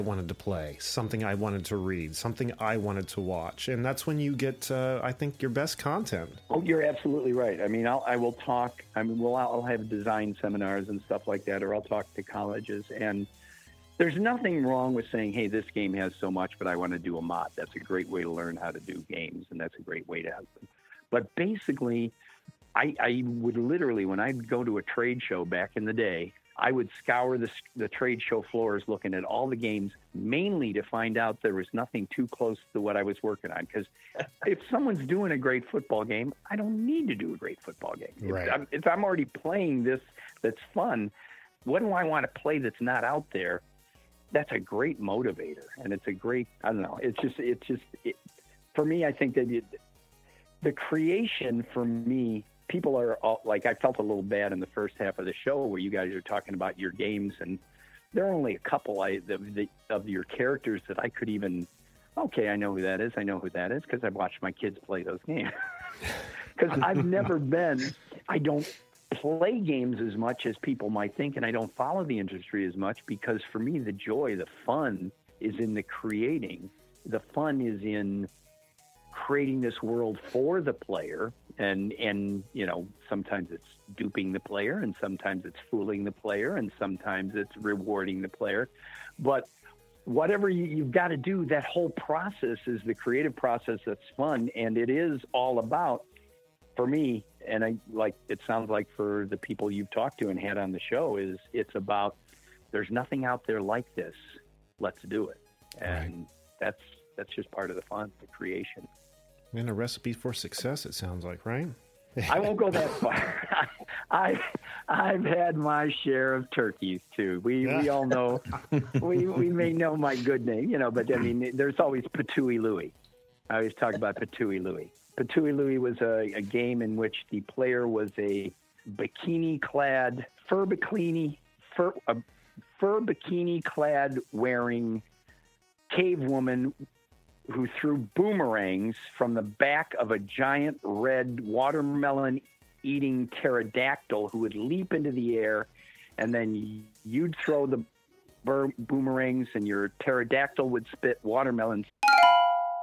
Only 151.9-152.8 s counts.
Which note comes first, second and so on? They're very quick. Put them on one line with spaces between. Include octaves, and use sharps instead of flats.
G#5 F6 G5 F5 B5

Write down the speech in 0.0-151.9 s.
wanted to play, something I wanted to read, something I wanted to watch. And that's when you get, uh, I think, your best content. Oh, you're absolutely right. I mean, I'll, I will talk. I mean, well, I'll have design seminars and stuff like that, or I'll talk to colleges. And there's nothing wrong with saying, "Hey, this game has so much, but I want to do a mod." That's a great way to learn how to do games, and that's a great way to have them. But basically, I, I would literally, when I'd go to a trade show back in the day, I would scour the, the trade show floors looking at all the games, mainly to find out there was nothing too close to what I was working on. Because if someone's doing a great football game, I don't need to do a great football game. Right. If, I'm, if I'm already playing this that's fun, what do I want to play that's not out there? That's a great motivator, and it's a great. I don't know. It's just. It's just. It, for me, I think that it, the creation for me people are all, like I felt a little bad in the first half of the show where you guys are talking about your games and there are only a couple I, the, the, of your characters that I could even okay I know who that is I know who that is because I've watched my kids play those games because I've never been. I don't play games as much as people might think, and I don't follow the industry as much because for me, the joy, the fun is in the creating. The fun is in creating this world for the player and and you know sometimes it's duping the player and sometimes it's fooling the player and sometimes it's rewarding the player but whatever you, you've got to do that whole process is the creative process that's fun and it is all about for me and i like it sounds like for the people you've talked to and had on the show is it's about there's nothing out there like this let's do it and that's that's just part of the fun the creation And a recipe for success, it sounds like, right? I won't go that far. I, I've had my share of turkeys too. We we all know, we we may know my good name, you know, but I mean, there's always Patooey Louie. I always talk about Patooey Louie. Patooey Louie was a, a game in which the player was a bikini-clad, fur bikini, fur a fur bikini-clad wearing cave woman who threw boomerangs from the back of a giant red watermelon eating pterodactyl who would leap into the air and then you'd throw the boomerangs and your pterodactyl would spit watermelon